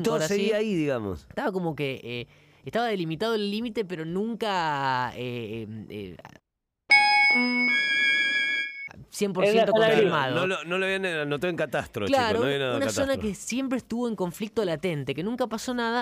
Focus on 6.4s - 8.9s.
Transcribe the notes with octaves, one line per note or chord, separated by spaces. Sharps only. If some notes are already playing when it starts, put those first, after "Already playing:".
G#5 C#7
B3
G#6 D7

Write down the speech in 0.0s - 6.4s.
Y todo Ahora sí, seguía ahí, digamos. estaba como que eh, estaba delimitado el límite, pero nunca eh, eh,